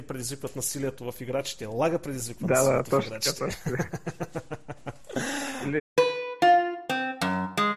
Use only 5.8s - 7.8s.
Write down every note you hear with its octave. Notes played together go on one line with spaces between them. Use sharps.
B4
F4
C4
F#2
G#3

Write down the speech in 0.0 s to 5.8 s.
предизвикват насилието в играчите, лага предизвиква да, насилието да, в играчите. Или,